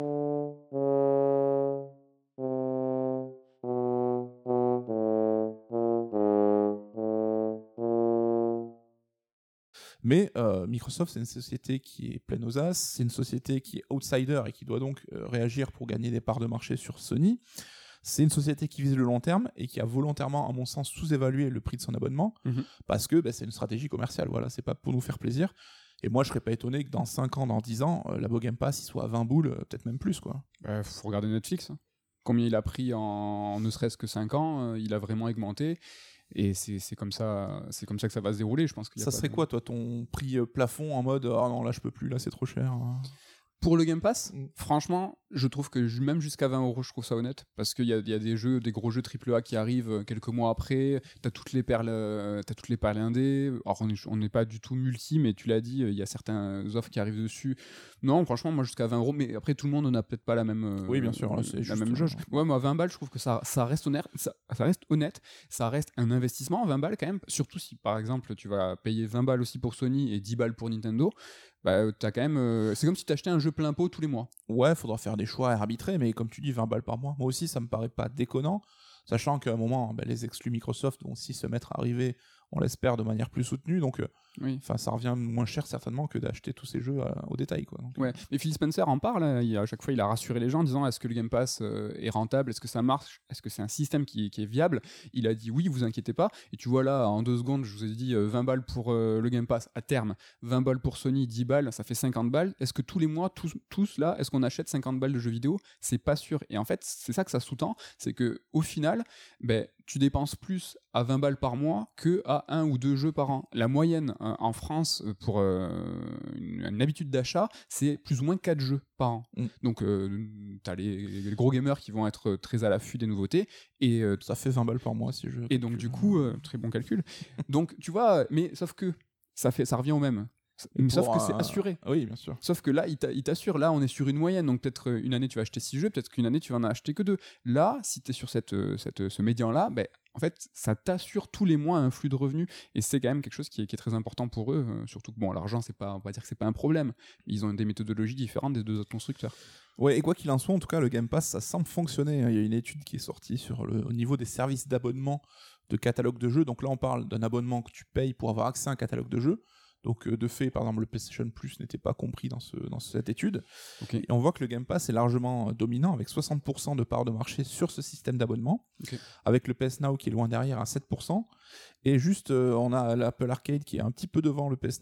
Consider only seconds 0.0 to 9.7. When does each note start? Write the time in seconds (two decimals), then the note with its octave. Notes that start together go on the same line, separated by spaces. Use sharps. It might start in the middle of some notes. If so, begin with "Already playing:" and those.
Already playing: D3
0.74 C#3
2.39 C3
3.64 B2
4.47 B2
4.89 A2
5.72 A#2
6.13 G#2
6.96 A2
7.79 A#2